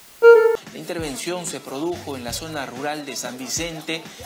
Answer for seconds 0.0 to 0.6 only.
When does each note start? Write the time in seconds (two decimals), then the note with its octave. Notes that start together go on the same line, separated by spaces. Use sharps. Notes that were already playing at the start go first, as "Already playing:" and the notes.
0.23 A#4
0.35 A4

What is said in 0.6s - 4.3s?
La intervención se produjo en la zona rural de San Vicente